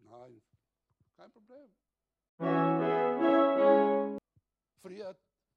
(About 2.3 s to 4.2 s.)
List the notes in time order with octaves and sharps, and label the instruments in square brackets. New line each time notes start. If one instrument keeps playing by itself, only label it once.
[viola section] E3 C#4 F#4 C#5 E5
B3 G#4 E5
C#4 E4 C#5 E5
G#3 C#4 E4 C#5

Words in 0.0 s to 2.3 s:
Nein, kein Problem.